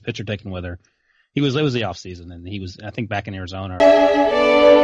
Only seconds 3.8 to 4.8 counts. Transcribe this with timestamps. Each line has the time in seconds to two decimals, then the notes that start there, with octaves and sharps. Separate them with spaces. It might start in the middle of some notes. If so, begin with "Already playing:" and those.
Already playing: D4 G#4 E5
4.31 B3 D4 A4 D5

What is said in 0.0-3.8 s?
picture taken with her. He was, it was the off season and he was, I think back in Arizona